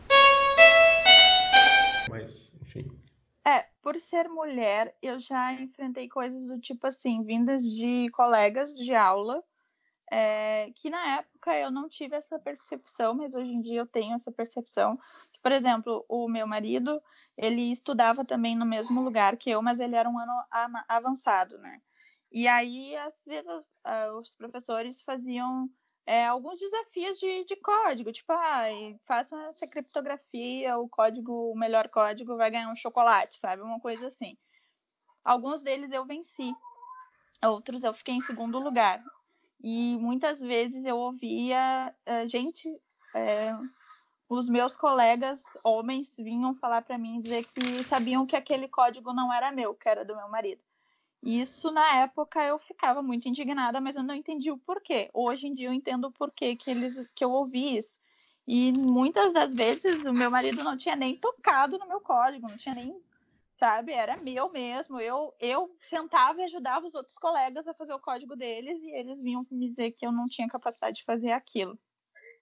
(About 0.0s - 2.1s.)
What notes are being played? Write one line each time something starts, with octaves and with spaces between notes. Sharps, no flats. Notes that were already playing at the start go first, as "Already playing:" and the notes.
C#5
E5
F#5
G5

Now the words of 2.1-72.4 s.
mas enfim. É, por ser mulher, eu já enfrentei coisas do tipo assim, vindas de colegas de aula, é, que na época eu não tive essa percepção, mas hoje em dia eu tenho essa percepção. Por exemplo, o meu marido, ele estudava também no mesmo lugar que eu, mas ele era um ano avançado, né? E aí, às vezes, os professores faziam é, alguns desafios de, de código, tipo, ah, faça essa criptografia, o código, o melhor código vai ganhar um chocolate, sabe? Uma coisa assim. Alguns deles eu venci, outros eu fiquei em segundo lugar. E muitas vezes eu ouvia uh, gente, é, os meus colegas homens vinham falar para mim dizer que sabiam que aquele código não era meu, que era do meu marido. Isso na época eu ficava muito indignada, mas eu não entendi o porquê. Hoje em dia eu entendo o porquê que eles que eu ouvi isso. E muitas das vezes o meu marido não tinha nem tocado no meu código, não tinha nem, sabe, era meu mesmo. Eu eu sentava e ajudava os outros colegas a fazer o código deles e eles vinham me dizer que eu não tinha capacidade de fazer aquilo.